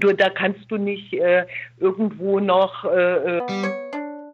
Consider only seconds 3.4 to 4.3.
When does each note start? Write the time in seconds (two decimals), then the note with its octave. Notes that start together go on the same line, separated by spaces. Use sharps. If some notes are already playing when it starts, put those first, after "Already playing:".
Already playing: B3
3.49 G3
3.63 C#5
3.93 D4